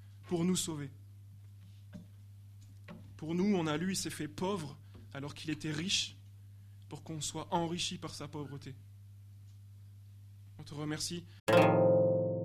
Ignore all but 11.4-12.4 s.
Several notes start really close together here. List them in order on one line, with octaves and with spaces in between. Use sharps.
A2 F3 D#3 C3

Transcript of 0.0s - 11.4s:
pour nous sauver. Pour nous, on a lu, il s'est fait pauvre alors qu'il était riche, pour qu'on soit enrichi par sa pauvreté. On te remercie